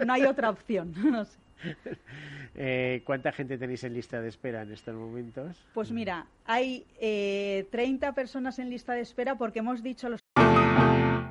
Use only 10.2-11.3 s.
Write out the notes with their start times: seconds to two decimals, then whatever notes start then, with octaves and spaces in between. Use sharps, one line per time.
10.36 E2 C3 F3 A3 D6
10.56 D#6
10.76 E2 C3 F3 A3